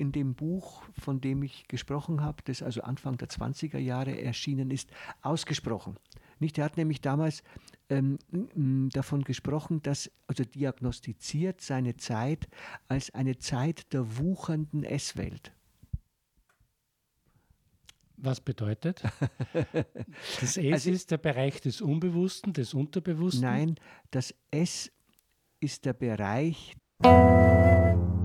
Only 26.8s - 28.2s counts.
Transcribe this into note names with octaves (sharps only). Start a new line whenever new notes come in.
F2 G#2 B3 E5